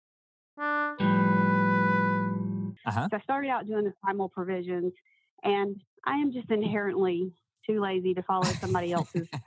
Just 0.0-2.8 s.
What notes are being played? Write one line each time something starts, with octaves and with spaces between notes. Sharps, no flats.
D4
A2 F3 G3 B4